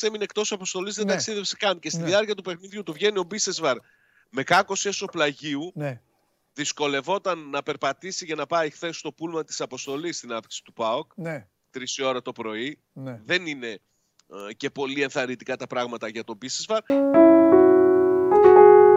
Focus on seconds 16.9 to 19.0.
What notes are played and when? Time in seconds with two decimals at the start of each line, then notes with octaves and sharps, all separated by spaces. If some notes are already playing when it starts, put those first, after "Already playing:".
Already playing: C#4
17.14 E4
17.52 F#4
18.31 G#4
18.44 F#4
18.56 G#4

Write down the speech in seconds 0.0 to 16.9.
Έμεινε εκτός αποστολής, δεν Ναι. ταξίδευσε καν. Και στη Ναι. διάρκεια του παιχνιδιού του βγαίνει ο Μπίσεσβαρ με κάκωση έσω πλαγίου. Ναι. Δυσκολευόταν να περπατήσει για να πάει χθες στο πούλμα της αποστολής στην άφηξη του ΠΑΟΚ. Ναι. Τρεις η ώρα το πρωί. Ναι. Δεν είναι ε, και πολύ ενθαρρυντικά τα πράγματα για τον Μπίσεσβαρ.